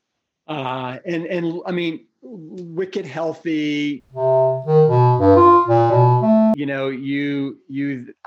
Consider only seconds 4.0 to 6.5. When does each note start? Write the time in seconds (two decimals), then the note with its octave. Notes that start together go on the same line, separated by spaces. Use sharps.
4.12 C3
4.66 D#3
4.87 B2
5.19 G2
5.36 F4
5.68 A#2
5.91 B2
6.22 A3